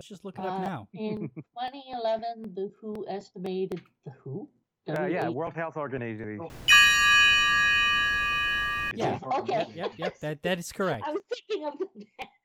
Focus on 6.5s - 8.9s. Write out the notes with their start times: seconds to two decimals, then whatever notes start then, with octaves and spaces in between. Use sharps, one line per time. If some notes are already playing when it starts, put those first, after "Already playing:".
6.68 D6 G#6 A#6 D#7 F#7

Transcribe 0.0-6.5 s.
Just look it up Uh, now. In 2011, the WHO estimated the WHO. Uh, yeah, World Health Organization.